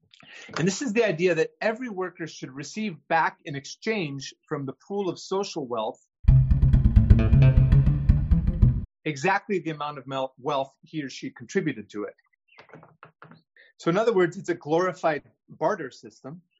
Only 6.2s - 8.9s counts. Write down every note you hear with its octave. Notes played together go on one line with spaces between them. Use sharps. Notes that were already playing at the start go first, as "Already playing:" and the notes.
C3
C#3
C3
B2
A#2
A2
A#2
A2
C#3
C3
C3
C#3
D3
D3
E3
F3
B2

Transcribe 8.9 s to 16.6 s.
exactly the amount of wealth he or she contributed to it. So, in other words, it's a glorified barter system